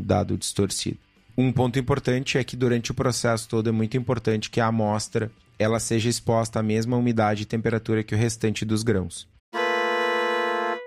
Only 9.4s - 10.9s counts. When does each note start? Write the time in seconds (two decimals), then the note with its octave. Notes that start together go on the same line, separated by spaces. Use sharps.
9.54 A3 A#3 F4 B4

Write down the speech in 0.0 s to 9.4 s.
dado distorcido. Um ponto importante é que durante o processo todo é muito importante que a amostra ela seja exposta à mesma umidade e temperatura que o restante dos grãos.